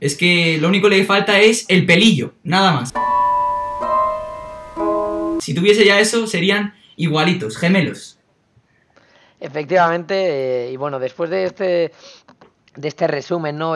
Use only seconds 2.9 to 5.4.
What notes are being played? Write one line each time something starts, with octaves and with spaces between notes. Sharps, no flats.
D5 A5 B5 C#6
C5 D#5 E5 C6
G#3 E4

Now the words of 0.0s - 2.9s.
Es que lo único que le falta es el pelillo, nada más.